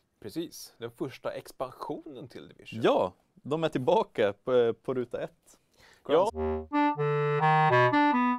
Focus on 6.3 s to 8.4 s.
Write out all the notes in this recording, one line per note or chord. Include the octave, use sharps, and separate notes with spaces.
D#2
D4
D3
D#3
B2
D4
B3